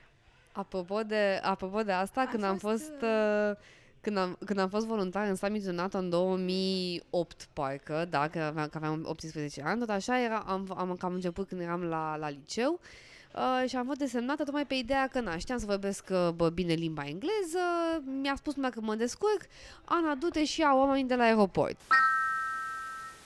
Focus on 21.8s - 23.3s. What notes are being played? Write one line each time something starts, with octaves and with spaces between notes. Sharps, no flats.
E6 G6 A#6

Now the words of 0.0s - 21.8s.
Apropo de, apropo de asta, A când am fost, fost... Uh, când am, când am fost voluntar în summitul NATO în 2008, parcă, da, că aveam, că aveam 18 ani, tot așa era, am, am cam început când eram la, la liceu uh, și am fost desemnată tocmai pe ideea că, na, știam să vorbesc uh, bă, bine limba engleză, mi-a spus lumea că mă descurc, Ana, du-te și ia oamenii de la aeroport.